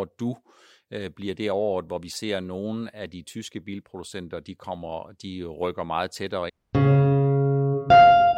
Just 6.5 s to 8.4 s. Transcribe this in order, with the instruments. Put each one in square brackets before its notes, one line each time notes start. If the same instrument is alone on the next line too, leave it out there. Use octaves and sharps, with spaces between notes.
[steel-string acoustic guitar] C#3
F5